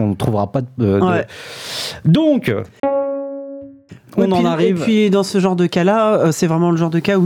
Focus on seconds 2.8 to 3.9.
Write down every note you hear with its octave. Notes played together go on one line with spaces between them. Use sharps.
C#4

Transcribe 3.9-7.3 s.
on en puis- arrive. Et puis dans ce genre de cas-là, euh, c'est vraiment le genre de cas où